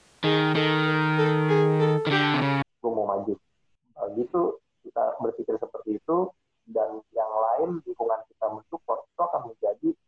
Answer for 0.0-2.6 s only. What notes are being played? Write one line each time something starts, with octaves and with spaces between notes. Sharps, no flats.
D#3 G#4
D#3 A4
A#4
A4
G#4
A4
D#3
D3 G4
C3
C#3